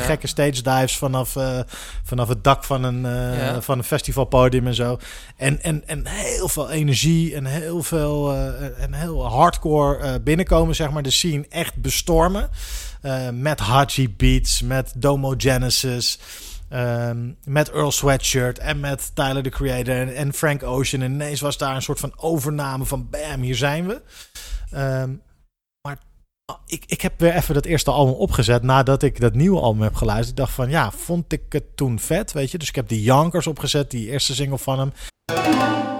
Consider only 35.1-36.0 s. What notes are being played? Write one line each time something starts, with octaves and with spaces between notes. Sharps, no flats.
E3
F#4
D#4
C4
D4